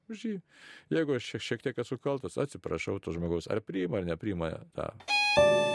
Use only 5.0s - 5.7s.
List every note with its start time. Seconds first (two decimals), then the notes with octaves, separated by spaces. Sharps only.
5.09 G#5
5.37 D5 A5